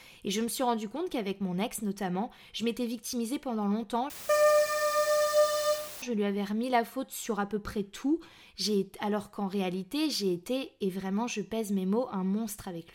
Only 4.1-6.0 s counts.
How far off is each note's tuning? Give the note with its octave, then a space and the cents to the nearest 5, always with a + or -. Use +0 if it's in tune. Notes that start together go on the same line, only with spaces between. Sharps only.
D5 +35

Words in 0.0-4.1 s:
Et je me suis rendu compte qu'avec mon ex notamment, je m'étais victimisée pendant longtemps,